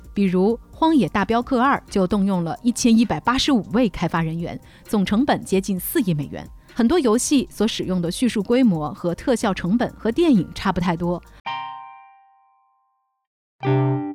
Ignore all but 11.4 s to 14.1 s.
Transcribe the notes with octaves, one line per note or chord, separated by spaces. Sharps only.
G5 A#5 C6
C3 D4 G4 G5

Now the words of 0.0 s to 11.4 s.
比如，《荒野大镖客二》就动用了一千一百八十五位开发人员，总成本接近四亿美元。很多游戏所使用的叙述规模和特效成本和电影差不太多。